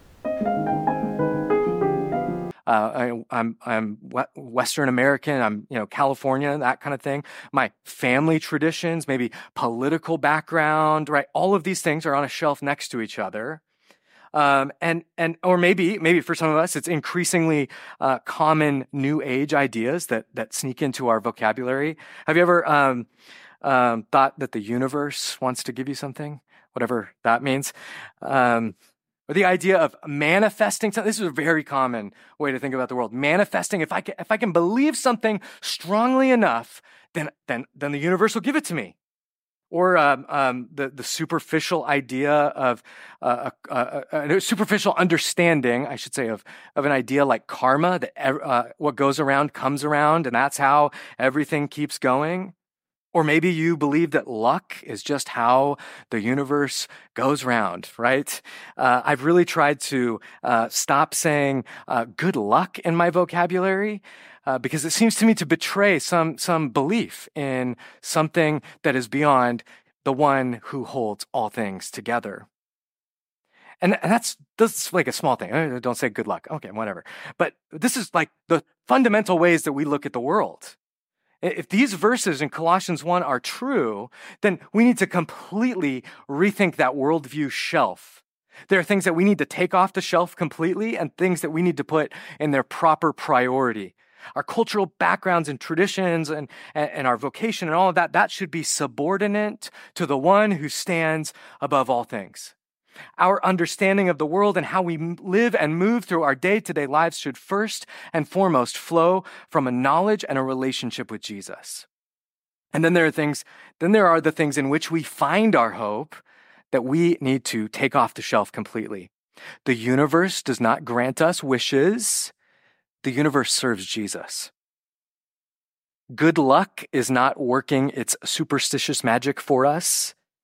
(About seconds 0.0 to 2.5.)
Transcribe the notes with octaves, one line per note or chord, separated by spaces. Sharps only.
C4 D#5
G#3 F5
D#3
G5
D#3
C4 G#5
G#3
D#3 B4
D#3
B3 G#4
F3
D3 G4
D3
B3 F5
F3